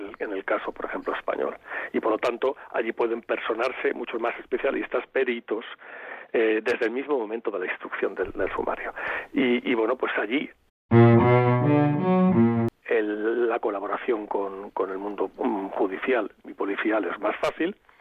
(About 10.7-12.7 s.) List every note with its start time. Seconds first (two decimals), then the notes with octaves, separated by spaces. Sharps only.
10.91 A#2
11.23 B2
11.63 D3
11.98 F#3
12.33 A#2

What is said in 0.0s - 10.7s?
en, el caso, por ejemplo, español. Y por lo tanto, allí pueden personarse muchos más especialistas, peritos, eh, desde el mismo momento de la instrucción del, sumario. Y, bueno, pues allí